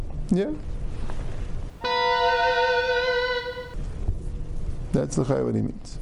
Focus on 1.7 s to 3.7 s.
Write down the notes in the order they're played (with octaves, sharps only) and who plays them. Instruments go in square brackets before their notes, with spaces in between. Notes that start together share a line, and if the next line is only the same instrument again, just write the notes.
[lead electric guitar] B4 [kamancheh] F5 A#5